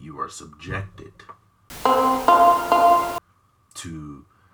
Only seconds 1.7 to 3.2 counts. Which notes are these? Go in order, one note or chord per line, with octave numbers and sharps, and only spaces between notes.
C4
F4
F4